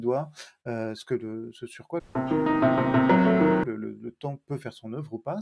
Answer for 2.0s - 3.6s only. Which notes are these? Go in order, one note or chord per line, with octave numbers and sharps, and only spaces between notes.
C3
D#3
D#4
C3
C3
C3
F#3
A3
D#3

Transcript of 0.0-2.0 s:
doit, euh, ce que le, ce sur quoi